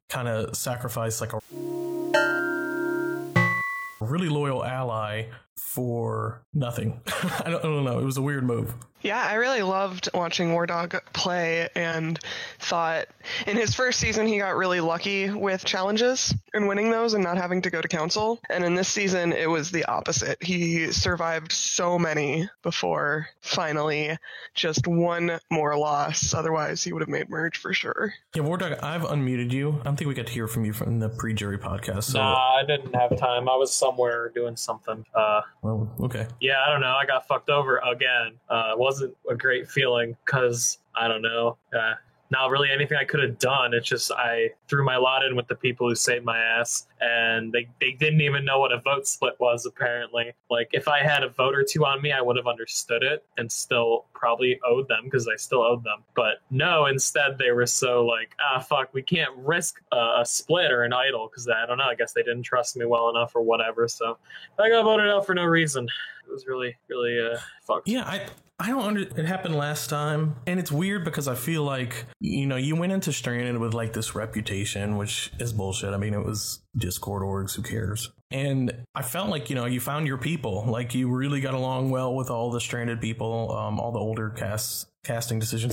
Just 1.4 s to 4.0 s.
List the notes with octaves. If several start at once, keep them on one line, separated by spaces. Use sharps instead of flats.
C#3 D#4 F4
D5 D#5 A5 F6 G6
A#2 F3 C#6 B6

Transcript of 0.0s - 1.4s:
kind of sacrificed, like a